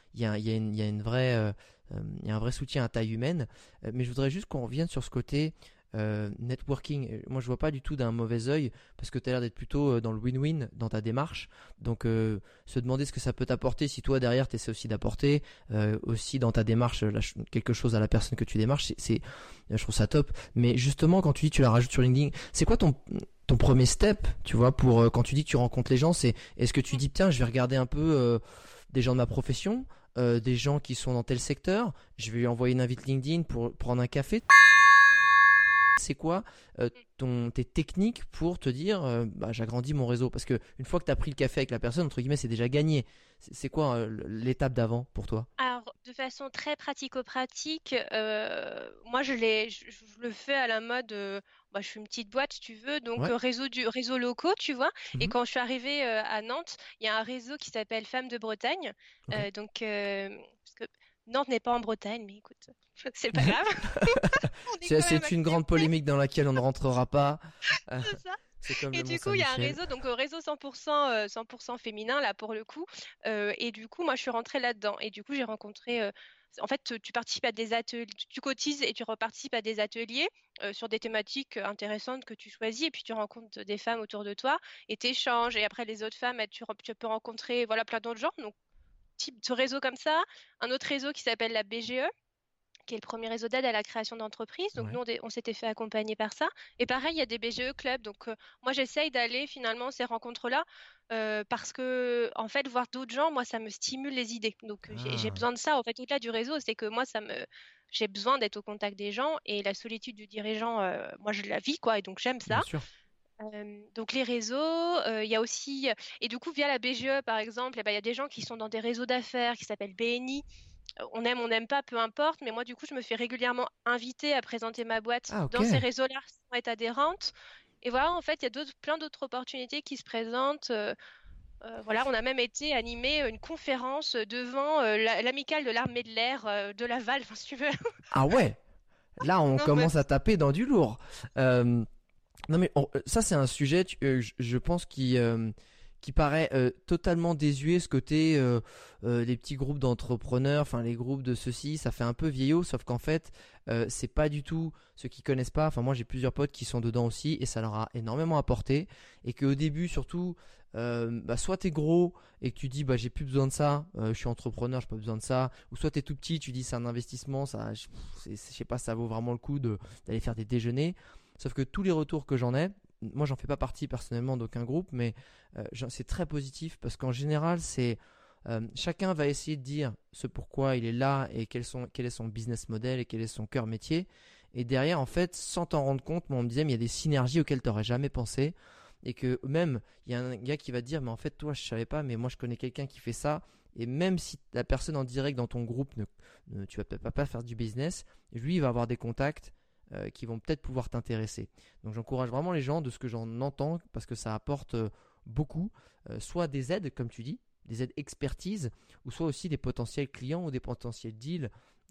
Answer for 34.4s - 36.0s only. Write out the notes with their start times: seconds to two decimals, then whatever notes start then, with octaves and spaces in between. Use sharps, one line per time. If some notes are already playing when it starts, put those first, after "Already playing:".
34.50 C#6 G#6 A6 C7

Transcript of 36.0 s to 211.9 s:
C'est quoi euh, ton tes techniques pour te dire euh, bah, j'agrandis mon réseau? Parce que une fois que tu as pris le café avec la personne, entre guillemets, c'est déjà gagné. C'est quoi l'étape d'avant pour toi? Alors, de façon très pratico-pratique, moi je, l'ai, je, le fais à la mode. Bah, je suis une petite boîte, si tu veux, donc réseau du réseau locaux, tu vois. Et mhm. quand je suis arrivée à Nantes, il y a un réseau qui s'appelle Femmes de Bretagne. donc, parce que Nantes n'est pas en Bretagne, mais écoute, c'est pas grave. c'est une grande polémique dans laquelle on ne rentrera pas. c'est ça. Et du coup, il y a un réseau, donc euh, réseau 100%, 100% euh, féminin là pour le coup. Euh, et du coup, moi, je suis rentrée là-dedans. Et du coup, j'ai rencontré. en fait, tu participes à des ateliers, tu cotises et tu reparticipes à des ateliers sur des thématiques intéressantes que tu choisis. Et puis tu rencontres des femmes autour de toi et t'échanges. Et après, les autres femmes, tu, tu peux rencontrer voilà plein d'autres gens. Donc type de réseau comme ça. Un autre réseau qui s'appelle la BGE, qui est le premier réseau d'aide à la création d'entreprises. Donc nous, on, s'était fait accompagner par ça. Et pareil, il y a des BGE clubs. Donc euh, moi, j'essaye d'aller finalement ces rencontres-là euh, parce que en fait, voir d'autres gens, moi, ça me stimule les idées. Donc j'ai ah. besoin de ça. En fait, au-delà du réseau, c'est que moi, ça me j'ai besoin d'être au contact des gens et la solitude du dirigeant, euh, moi, je la vis quoi. Et donc j'aime ça. Euh, donc les réseaux, euh, il y a aussi et du coup via la BGE par exemple, eh ben, il y a des gens qui sont dans des réseaux d'affaires qui s'appellent BNI. Euh, on aime, on n'aime pas, peu importe. Mais moi du coup, je me fais régulièrement inviter à présenter ma boîte ah, dans ces réseaux-là sans être adhérente. Et voilà, en fait, il y a plein d'autres opportunités qui se présentent. voilà, on a même été animé une conférence devant l'amicale de l'armée de l'air de Laval, enfin, si tu veux. ah ouais, là on commence à taper dans du lourd. Euh, non mais euh, ça c'est un sujet, euh, je, pense qui euh, qui paraît euh, totalement désuet ce côté euh, euh, les petits groupes d'entrepreneurs, enfin les groupes de ceci, ça fait un peu vieillot, sauf qu'en fait c'est pas du tout ceux qui connaissent pas. Enfin moi j'ai plusieurs potes qui sont dedans aussi et ça leur a énormément apporté et qu'au début surtout, bah, soit t'es gros et que tu dis bah j'ai plus besoin de ça, je suis entrepreneur, j'ai pas besoin de ça, ou soit t'es tout petit, tu dis c'est un investissement, ça, je, sais pas, ça vaut vraiment le coup d'aller faire des déjeuners. Sauf que tous les retours que j'en ai, moi j'en fais pas partie personnellement d'aucun groupe, mais euh, c'est très positif parce qu'en général c'est euh, chacun va essayer de dire ce pourquoi il est là et quel, est son business model et quel est son cœur métier. Et derrière, en fait, sans t'en rendre compte, moi on me disait, mais il y a des synergies auxquelles tu n'aurais jamais pensé. Et que même, il y a un gars qui va te dire, mais en fait, toi, je savais pas, mais moi, je connais quelqu'un qui fait ça. Et même si la personne en direct dans ton groupe, ne, tu vas pas faire du business, lui, il va avoir des contacts euh, qui vont peut-être pouvoir t'intéresser. Donc j'encourage vraiment les gens de ce que j'en entends parce que ça apporte euh, beaucoup, euh, soit des aides comme tu dis, des aides expertise, ou soit aussi des potentiels clients ou des potentiels deals